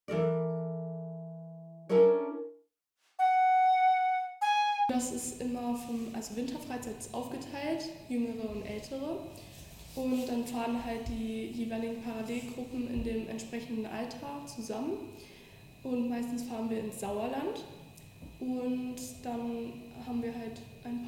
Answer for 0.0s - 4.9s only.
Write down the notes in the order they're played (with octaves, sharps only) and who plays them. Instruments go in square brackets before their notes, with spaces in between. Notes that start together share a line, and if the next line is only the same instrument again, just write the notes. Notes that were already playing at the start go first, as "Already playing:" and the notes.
[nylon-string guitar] E3 A4 A#4 D5
C#4 D4 E4 A4 A#4 C#5
[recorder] F#5
G#5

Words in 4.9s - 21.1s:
das ist immer vom, also Winterfreizeit ist aufgeteilt, jüngere und ältere. Und dann fahren halt die jeweiligen Parallelgruppen in dem entsprechenden Alter zusammen. Und meistens fahren wir ins Sauerland. Und dann haben wir halt ein